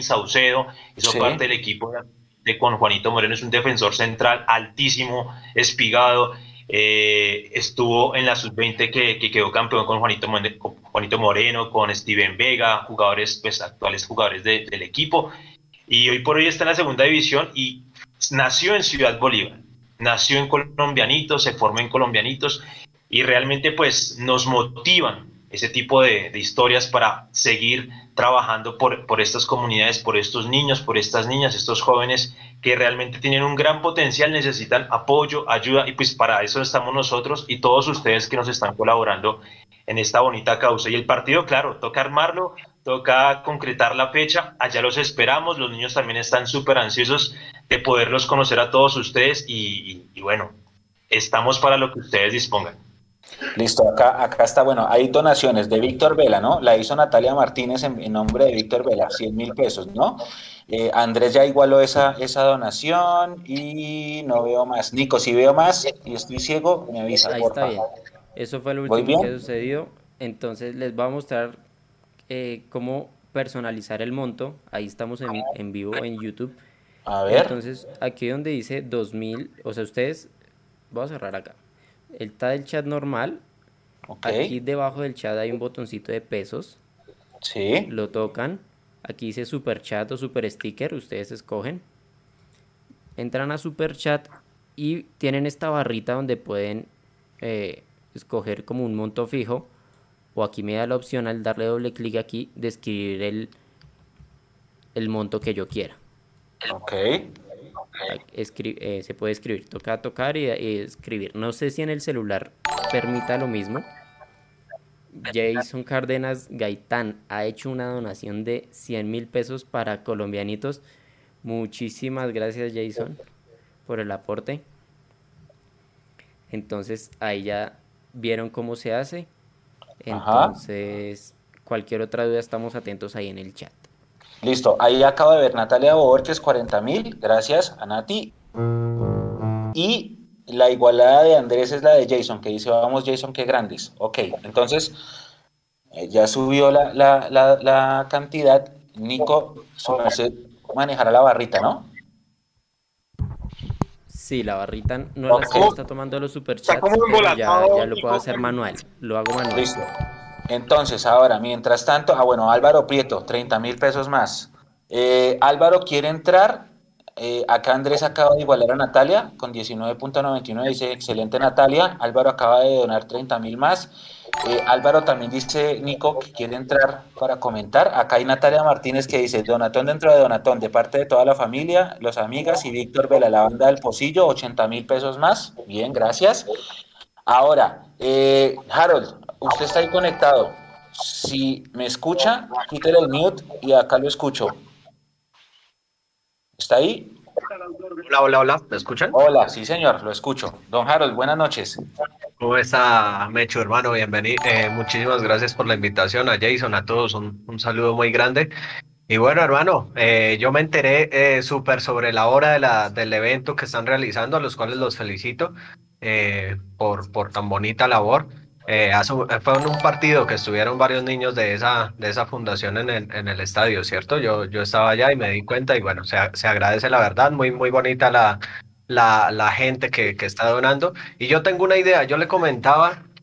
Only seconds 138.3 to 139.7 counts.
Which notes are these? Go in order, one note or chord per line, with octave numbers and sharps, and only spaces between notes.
A#2
G#1
A2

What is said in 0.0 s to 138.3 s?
Saucedo, hizo parte del equipo de con Juanito Moreno, es un defensor central altísimo, espigado, eh, estuvo en la sub-20 que, quedó campeón con Juanito, Juanito Moreno, con Steven Vega, jugadores, pues actuales jugadores del equipo, y hoy por hoy está en la segunda división y nació en Ciudad Bolívar, nació en Colombianitos, se formó en Colombianitos, y realmente pues nos motivan ese tipo de, historias para seguir trabajando por, por, estas comunidades, por estos niños, por estas niñas, estos jóvenes que realmente tienen un gran potencial, necesitan apoyo, ayuda y pues para eso estamos nosotros y todos ustedes que nos están colaborando en esta bonita causa. Y el partido, claro, toca armarlo, toca concretar la fecha, allá los esperamos, los niños también están súper ansiosos de poderlos conocer a todos ustedes y bueno, estamos para lo que ustedes dispongan. Listo, acá, acá está, bueno, hay donaciones de Víctor Vela, ¿no? La hizo Natalia Martínez en, nombre de Víctor Vela, 100 mil pesos, ¿no? Eh, Andrés ya igualó esa, esa donación y no veo más. Nico, si veo más y estoy ciego, me avisa. Ahí está bien. Eso fue lo último que sucedió. Entonces les voy a mostrar eh, cómo personalizar el monto. Ahí estamos en, en vivo en YouTube. A ver. Entonces, aquí donde dice 2000, o sea, ustedes, voy a cerrar acá está el chat normal. Aquí debajo del chat hay un botoncito de pesos. Sí. Lo tocan. Aquí dice super chat o super sticker. Ustedes escogen. Entran a super chat y tienen esta barrita donde pueden eh, escoger como un monto fijo. O aquí me da la opción al darle doble clic aquí de escribir el, el monto que yo quiera. Ok. Eh, se puede escribir, toca tocar y, escribir. No sé si en el celular permita lo mismo. Jason Cárdenas Gaitán ha hecho una donación de 100 mil pesos para colombianitos. Muchísimas gracias Jason por el aporte. Entonces ahí ya vieron cómo se hace. Entonces cualquier otra duda estamos atentos ahí en el chat. Listo, ahí acabo de ver Natalia Borges, 40 mil, gracias a Nati.